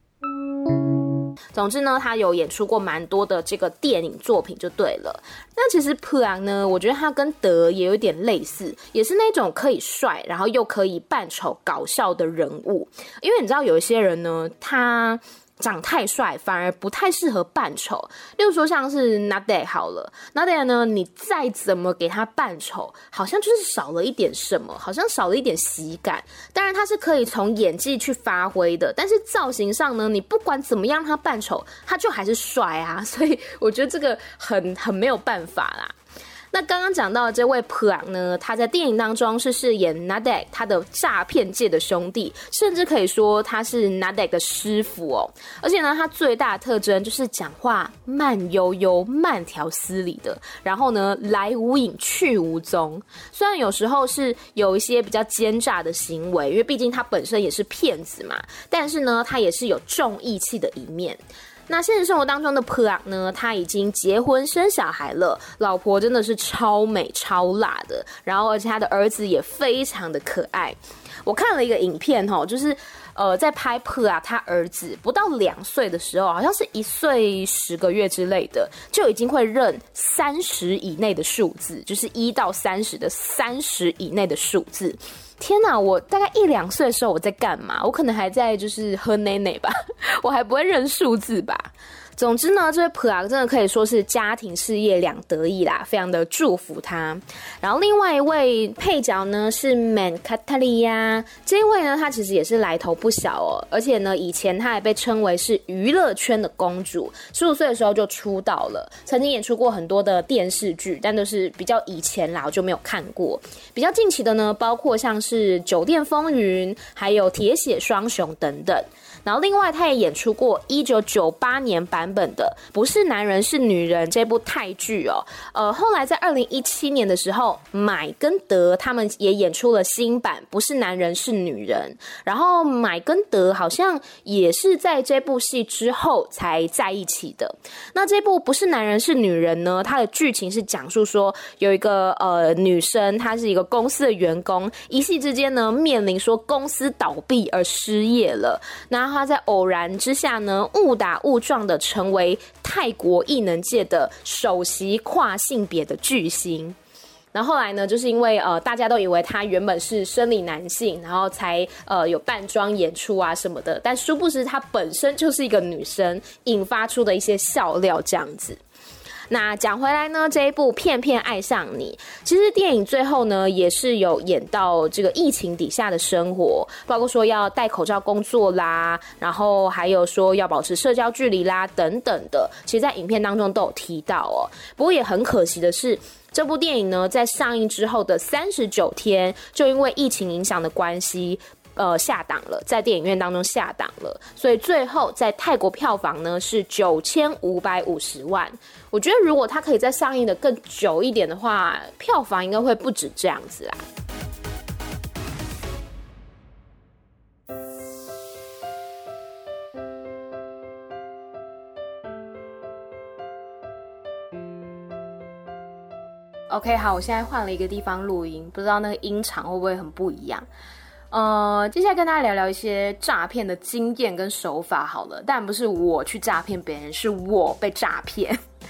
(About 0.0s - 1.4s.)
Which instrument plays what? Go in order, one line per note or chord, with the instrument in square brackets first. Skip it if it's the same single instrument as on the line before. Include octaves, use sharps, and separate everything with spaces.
[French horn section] C#4 [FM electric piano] E6
[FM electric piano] C#3 E4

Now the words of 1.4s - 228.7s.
总之呢，他有演出过蛮多的这个电影作品，就对了。那其实普朗呢，我觉得他跟德也有点类似，也是那种可以帅，然后又可以扮丑搞笑的人物。因为你知道有一些人呢，他。长太帅反而不太适合扮丑，例如说像是 Nade 好了，Nade 呢，你再怎么给他扮丑，好像就是少了一点什么，好像少了一点喜感。当然他是可以从演技去发挥的，但是造型上呢，你不管怎么样他扮丑，他就还是帅啊，所以我觉得这个很很没有办法啦。那刚刚讲到的这位普朗呢，他在电影当中是饰演 Nadek，他的诈骗界的兄弟，甚至可以说他是 Nadek 的师傅哦。而且呢，他最大的特征就是讲话慢悠悠、慢条斯理的，然后呢，来无影去无踪。虽然有时候是有一些比较奸诈的行为，因为毕竟他本身也是骗子嘛，但是呢，他也是有重义气的一面。那现实生活当中的普朗呢，他已经结婚生小孩了，老婆真的是超美超辣的，然后而且他的儿子也非常的可爱。我看了一个影片吼，就是呃，在拍普啊，他儿子不到两岁的时候，好像是一岁十个月之类的，就已经会认三十以内的数字，就是一到三十的三十以内的数字。天哪，我大概一两岁的时候我在干嘛？我可能还在就是喝奶奶吧，我还不会认数字吧。总之呢，这位普啊真的可以说是家庭事业两得意啦，非常的祝福他。然后另外一位配角呢是曼卡塔利亚，这一位呢她其实也是来头不小哦，而且呢以前她还被称为是娱乐圈的公主，十五岁的时候就出道了，曾经演出过很多的电视剧，但都是比较以前啦，我就没有看过。比较近期的呢，包括像是《酒店风云》，还有《铁血双雄》等等。然后，另外他也演出过一九九八年版本的《不是男人是女人》这部泰剧哦。呃，后来在二零一七年的时候，买跟德他们也演出了新版《不是男人是女人》。然后买跟德好像也是在这部戏之后才在一起的。那这部《不是男人是女人》呢？它的剧情是讲述说有一个呃女生，她是一个公司的员工，一夕之间呢面临说公司倒闭而失业了。那他在偶然之下呢，误打误撞的成为泰国艺能界的首席跨性别的巨星。那后来呢，就是因为呃，大家都以为他原本是生理男性，然后才呃有扮装演出啊什么的。但殊不知他本身就是一个女生，引发出的一些笑料这样子。那讲回来呢，这一部《骗骗爱上你》，其实电影最后呢，也是有演到这个疫情底下的生活，包括说要戴口罩工作啦，然后还有说要保持社交距离啦等等的，其实在影片当中都有提到哦。不过也很可惜的是，这部电影呢，在上映之后的三十九天，就因为疫情影响的关系。呃，下档了，在电影院当中下档了，所以最后在泰国票房呢是九千五百五十万。我觉得如果它可以再上映的更久一点的话，票房应该会不止这样子啊。OK，好，我现在换了一个地方录音，不知道那个音场会不会很不一样。呃，接下来跟大家聊聊一些诈骗的经验跟手法好了，但不是我去诈骗别人，是我被诈骗。